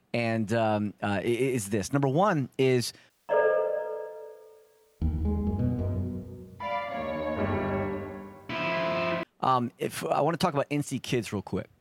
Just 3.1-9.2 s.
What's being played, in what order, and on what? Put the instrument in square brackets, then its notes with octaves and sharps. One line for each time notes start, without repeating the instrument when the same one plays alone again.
[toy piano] A4 B4 C5 D5 D#5 A#5
[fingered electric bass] D#2
G#3
F#2
B2
F#2
[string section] D5 F5 [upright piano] B5
[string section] D#2 C#5
[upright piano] G1 G3
[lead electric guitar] F3 E4